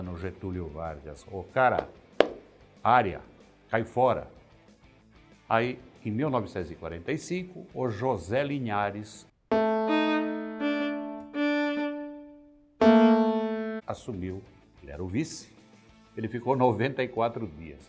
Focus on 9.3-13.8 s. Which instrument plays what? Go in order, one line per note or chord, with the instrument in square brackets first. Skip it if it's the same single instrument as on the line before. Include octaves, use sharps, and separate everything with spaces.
[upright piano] A3
[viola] D#4
D4
D4
[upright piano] A3 [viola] A#3